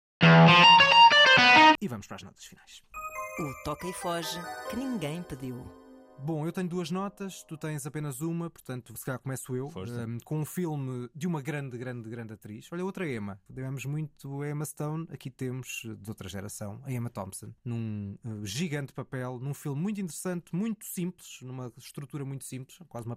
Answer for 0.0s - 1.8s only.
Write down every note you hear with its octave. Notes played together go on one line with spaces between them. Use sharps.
E2
F3
A#5
C#5
A#5
D5
C5
B3
D#4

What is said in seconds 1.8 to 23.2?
E vamos para as notas finais. O toca e foge que ninguém pediu. Bom, eu tenho duas notas, tu tens apenas uma, portanto, se calhar começo eu, um, com um filme de uma grande, grande, grande atriz. Olha, outra Emma. Tivemos muito a Emma Stone, aqui temos, eh, de outra geração, a Emma Thompson, num uh, gigante papel, num filme muito interessante, muito simples, numa estrutura muito simples, quase uma